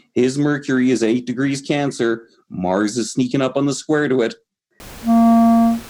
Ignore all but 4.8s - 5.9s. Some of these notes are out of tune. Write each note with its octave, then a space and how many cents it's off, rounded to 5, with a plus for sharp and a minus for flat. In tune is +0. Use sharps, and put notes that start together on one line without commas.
A#3 -25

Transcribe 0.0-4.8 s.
His Mercury is eight degrees Cancer. Mars is sneaking up on the square to it.